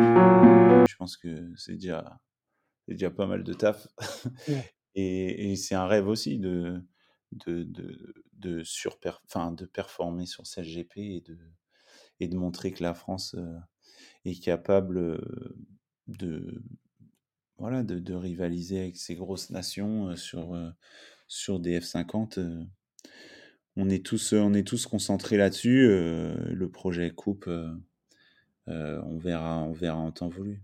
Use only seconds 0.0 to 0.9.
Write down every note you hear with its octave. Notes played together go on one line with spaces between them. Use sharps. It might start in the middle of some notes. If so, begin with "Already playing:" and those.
Already playing: A#2
F#3
A#2
B3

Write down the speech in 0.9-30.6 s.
Je pense que c'est déjà, déjà pas mal de taf. et, et c'est un rêve aussi de, de, de, de, surper, de performer sur CLGP et de, et de montrer que la France est capable de, voilà, de, rivaliser avec ces grosses nations sur, sur des F-50. On est tous, on est tous concentrés là-dessus. Le projet Coupe, on verra, on verra en temps voulu.